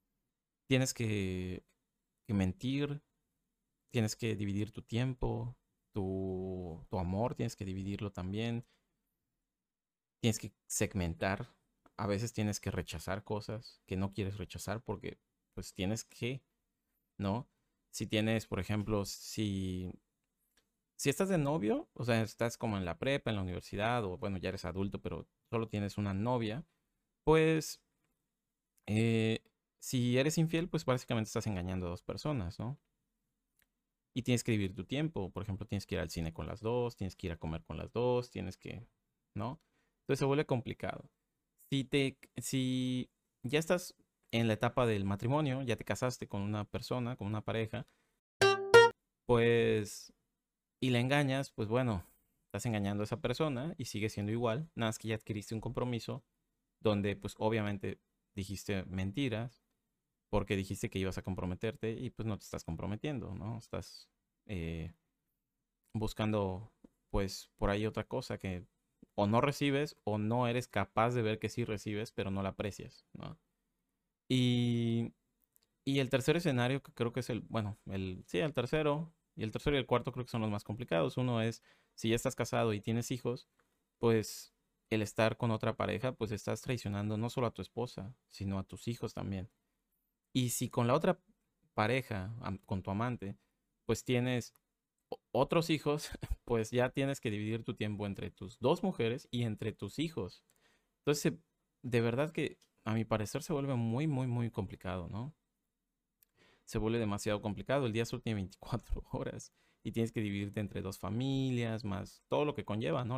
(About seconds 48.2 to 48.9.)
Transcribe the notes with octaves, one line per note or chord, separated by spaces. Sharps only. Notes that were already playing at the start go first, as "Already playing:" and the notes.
G4
A#4